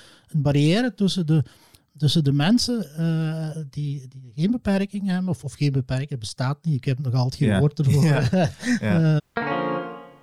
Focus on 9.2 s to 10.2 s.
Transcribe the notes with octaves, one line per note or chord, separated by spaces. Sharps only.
D3 F3 A#3 C#4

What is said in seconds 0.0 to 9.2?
een barrière tussen de, tussen de mensen eh, die, die geen beperking hebben, of, of geen beperking, bestaat niet, ik heb nog altijd geen Ja. woord ervoor. Ja. Ja.